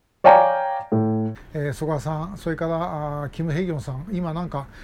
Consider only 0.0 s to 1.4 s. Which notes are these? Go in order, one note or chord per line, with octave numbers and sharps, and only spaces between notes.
C#5 D5 F5 G5 G#5 A#5
A2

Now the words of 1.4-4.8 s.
えー、曽我さんそれからあキム・ヘギョンさん今なんか